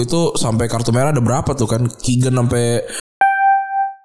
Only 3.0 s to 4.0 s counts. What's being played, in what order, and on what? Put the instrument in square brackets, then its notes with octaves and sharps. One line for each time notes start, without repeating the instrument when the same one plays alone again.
[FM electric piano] G5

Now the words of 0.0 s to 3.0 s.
itu sampai kartu merah ada berapa tuh kan? Keegan sampai